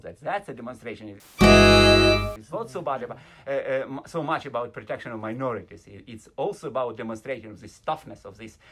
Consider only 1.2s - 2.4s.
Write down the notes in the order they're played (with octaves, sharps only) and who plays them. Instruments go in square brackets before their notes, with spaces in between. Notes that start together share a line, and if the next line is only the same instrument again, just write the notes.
[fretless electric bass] G1 G#3 [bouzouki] E3 F#4 [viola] G#4 D#5 [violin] D6 E6